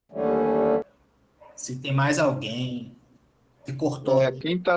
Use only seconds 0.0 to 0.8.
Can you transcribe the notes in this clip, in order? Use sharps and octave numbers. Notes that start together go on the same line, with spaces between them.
D#2 D3 E3 G3 A3 C#4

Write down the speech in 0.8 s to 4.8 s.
Se tem mais alguém que cortou. é, quem está